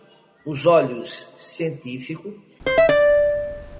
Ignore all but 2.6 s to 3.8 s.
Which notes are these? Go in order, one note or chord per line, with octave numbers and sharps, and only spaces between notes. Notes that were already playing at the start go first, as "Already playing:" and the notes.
C5
E5
D5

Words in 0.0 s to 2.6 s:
os olhos científicos